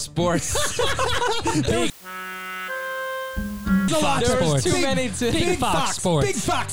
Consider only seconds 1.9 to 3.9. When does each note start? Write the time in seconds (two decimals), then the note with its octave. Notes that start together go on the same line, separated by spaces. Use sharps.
2.03 F#3
2.69 C5
3.37 G#3
3.66 F#3 G3 C#4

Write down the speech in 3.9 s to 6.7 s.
Fox There was Sports. too many to Big Fox Sports. Big Fox